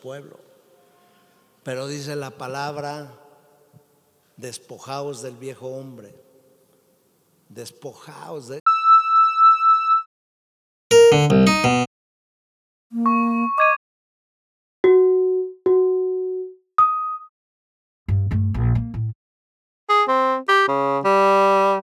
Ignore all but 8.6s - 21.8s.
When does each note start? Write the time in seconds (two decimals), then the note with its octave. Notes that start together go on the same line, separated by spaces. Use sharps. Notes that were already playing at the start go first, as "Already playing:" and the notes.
8.66 E6
10.91 A#4
11.12 D3
11.30 C2
11.47 D#4
11.64 B2
12.92 A#3
13.06 C#6
13.58 D#5 D6 G#6 D#7
14.84 F#4
15.66 F#4
16.78 D#6
18.08 G2
18.31 G2 A3
18.54 A#1
18.75 A#3
18.94 A2
19.89 G#4
20.08 C4
20.49 G4
20.68 C#3
21.05 G3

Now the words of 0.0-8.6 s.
pueblo. Pero dice la palabra, despojaos del viejo hombre, despojaos